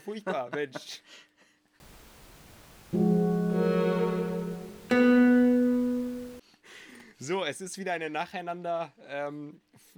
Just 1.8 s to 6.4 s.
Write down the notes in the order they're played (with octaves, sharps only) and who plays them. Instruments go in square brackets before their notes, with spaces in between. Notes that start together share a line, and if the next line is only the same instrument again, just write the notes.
[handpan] F3 G#3 F#4
[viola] F#3 A#4
[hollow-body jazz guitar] B3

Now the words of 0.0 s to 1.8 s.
furchtbar, Mensch.